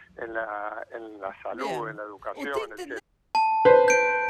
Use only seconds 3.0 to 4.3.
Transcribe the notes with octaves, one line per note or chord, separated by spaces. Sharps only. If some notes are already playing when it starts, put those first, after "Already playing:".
A5
B4 C5
G6 D7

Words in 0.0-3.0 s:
en la, en la salud, Bien. en la educación, ¿Usted, etcétera.